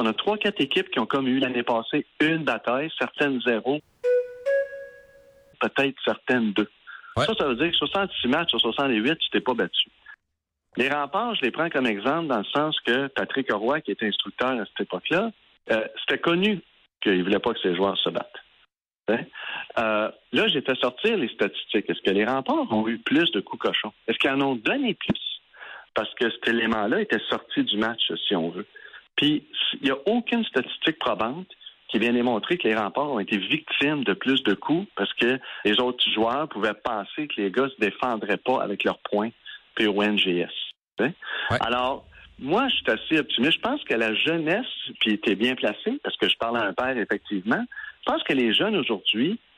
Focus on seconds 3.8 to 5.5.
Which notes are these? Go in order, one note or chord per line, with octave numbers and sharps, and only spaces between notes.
B4
C#5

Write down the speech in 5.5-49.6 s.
peut-être certaines deux. Ouais. Ça, ça veut dire que 66 matchs sur 68, tu t'es pas battu. Les remparts, je les prends comme exemple dans le sens que Patrick Roy, qui était instructeur à cette époque-là, euh, c'était connu qu'il ne voulait pas que ses joueurs se battent. Hein? Euh, là, j'ai fait sortir les statistiques. Est-ce que les remparts ont eu plus de coups cochons? Est-ce qu'ils en ont donné plus? Parce que cet élément-là était sorti du match, si on veut. Puis, il n'y a aucune statistique probante qui vient démontrer que les remparts ont été victimes de plus de coups parce que les autres joueurs pouvaient penser que les gars se défendraient pas avec leurs points PONGS. Ouais. Alors, moi, je suis assez optimiste. Je pense que la jeunesse, puis tu es bien placé, parce que je parle à un père, effectivement, je pense que les jeunes aujourd'hui